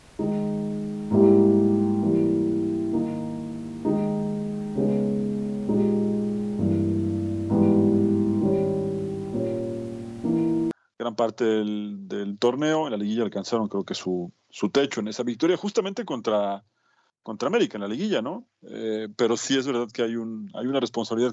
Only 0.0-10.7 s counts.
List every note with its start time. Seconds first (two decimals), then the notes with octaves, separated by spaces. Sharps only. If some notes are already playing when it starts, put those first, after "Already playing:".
0.19 D#3 G#3 D#4
1.11 G#2 G3 A#3 E4 G4
2.02 E3 G3 A#3 E4
2.93 D#3 A#3 D#4
3.85 D#3 G#3 D#4
4.75 C#3 G#3 B3 D#4
5.67 A#2 G#3 D#4 G4
6.59 G2 E3 A#3
7.50 G#2 E3 G3 B3 G4
8.41 D#3 G3 C#4
9.33 A#2 A#3 C#4 G4
10.24 E3 A#3 D#4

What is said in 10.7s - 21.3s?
gran parte del, torneo. En la liguilla alcanzaron, creo que, su, su techo en esa victoria, justamente contra contra América en la liguilla, ¿no? Eh, pero sí es verdad que hay, un, hay una responsabilidad